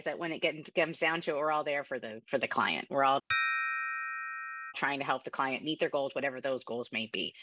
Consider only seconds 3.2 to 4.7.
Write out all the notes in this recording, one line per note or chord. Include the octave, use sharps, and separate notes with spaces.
E6 F#6 G6 A#6 D7 D#7